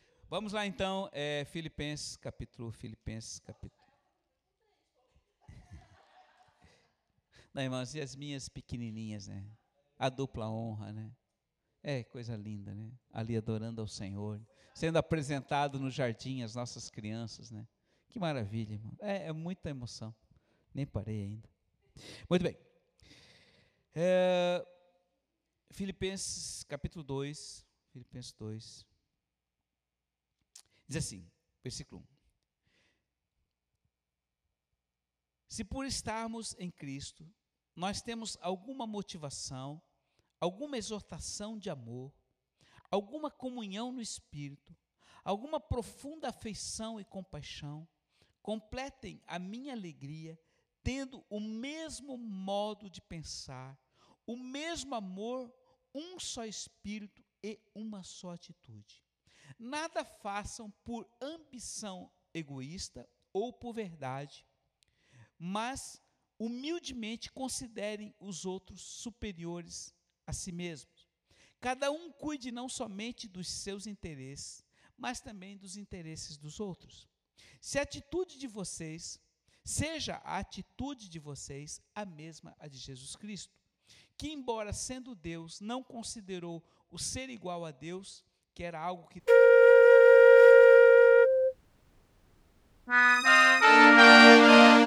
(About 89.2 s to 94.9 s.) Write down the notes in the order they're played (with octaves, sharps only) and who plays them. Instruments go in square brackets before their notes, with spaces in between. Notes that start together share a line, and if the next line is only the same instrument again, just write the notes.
[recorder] A#4 [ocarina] C5
[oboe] B3 [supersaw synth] D#6
[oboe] C4 [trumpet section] C5 D#5 F5
[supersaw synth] A#3 D4 [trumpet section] D#4 A4 [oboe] A#4
[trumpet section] F#4 F5 G5
C5 D#5 F5